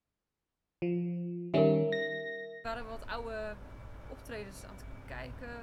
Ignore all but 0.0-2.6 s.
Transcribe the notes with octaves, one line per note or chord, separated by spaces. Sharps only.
F3
D#3 G3 C#4 A#4 E5
A#6